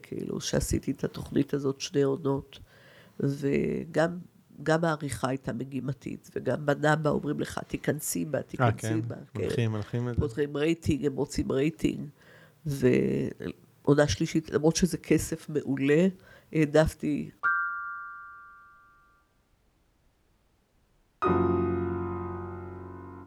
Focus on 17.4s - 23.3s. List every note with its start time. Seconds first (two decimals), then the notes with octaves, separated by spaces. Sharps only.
17.43 D6 F6 G6
21.22 F#1 F3 F#4 D#6